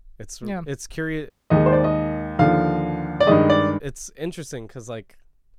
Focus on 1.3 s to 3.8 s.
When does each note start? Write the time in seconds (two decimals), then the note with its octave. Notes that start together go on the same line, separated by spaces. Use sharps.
1.50 D#2 D#3 G#3 D#5
1.66 C5
1.72 D5
1.84 D#5
2.39 D#2 D3 F3 F5
3.20 D5
3.27 G2 D#3 G#3 D#5
3.50 D5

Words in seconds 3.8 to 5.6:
It's interesting because like,